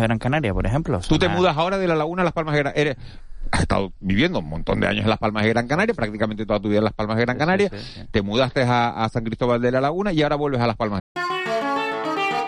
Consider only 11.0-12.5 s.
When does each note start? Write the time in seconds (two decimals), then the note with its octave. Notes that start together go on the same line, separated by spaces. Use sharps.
11.16 F4
11.30 F#4
11.46 A3
11.61 C#4
11.76 A4
11.91 A2
12.05 D#4
12.17 G4
12.31 A#3